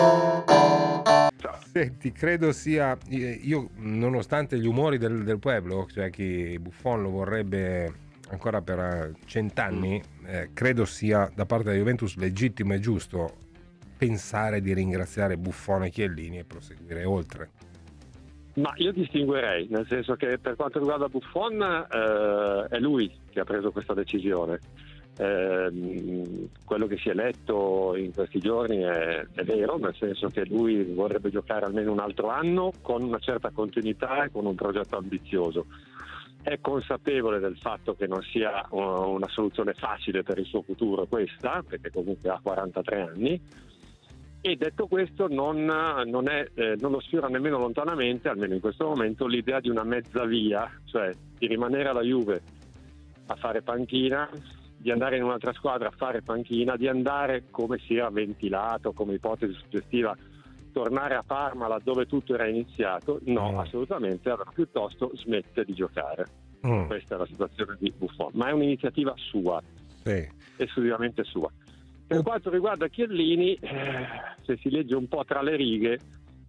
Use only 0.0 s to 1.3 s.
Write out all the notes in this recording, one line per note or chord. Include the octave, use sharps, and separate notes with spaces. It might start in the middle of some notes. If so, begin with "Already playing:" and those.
Already playing: F2 C3 E3
E2 D3 G3
D3 A3